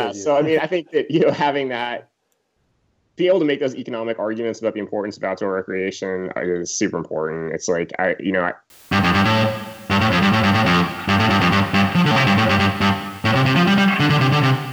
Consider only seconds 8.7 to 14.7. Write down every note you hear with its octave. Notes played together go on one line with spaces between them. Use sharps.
G2
F2
G2
A2
G2
A2
F2
G2
A2
G2
A2
F2
G2
A2
G2
F2
G2
G2
F3
D3
A2
C3
G2
A2
G2
G2
G2
A2
C3
C3
F3
G3
G3
D3
D3
C3
D3
C3